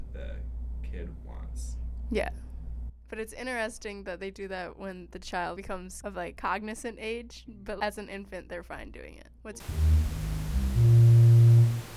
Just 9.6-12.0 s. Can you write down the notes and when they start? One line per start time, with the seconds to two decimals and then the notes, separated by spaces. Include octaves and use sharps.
9.68 D#2
10.05 G#1
10.52 C2
10.75 A#2